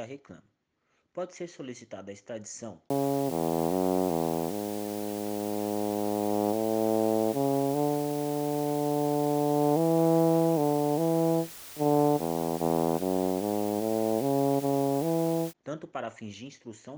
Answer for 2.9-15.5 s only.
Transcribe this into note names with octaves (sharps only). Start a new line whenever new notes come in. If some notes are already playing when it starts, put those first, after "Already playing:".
Already playing: C#3
E2
F#2
E2
G#2
A2
C#3
D3
E3
D3
E3
D3
E2
E2
F#2
G#2
A2
C#3
C#3
E3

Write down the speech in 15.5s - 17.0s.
tanto para fins de instrução